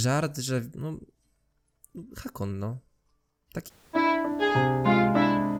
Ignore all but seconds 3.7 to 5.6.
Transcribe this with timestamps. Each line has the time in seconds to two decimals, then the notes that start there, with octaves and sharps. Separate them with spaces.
3.94 D4 E4
4.24 D4
4.40 G#4
4.55 C3
4.85 G#3 F4
5.15 D4 E4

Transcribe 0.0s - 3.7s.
żart, że no... Hakon, no. Tak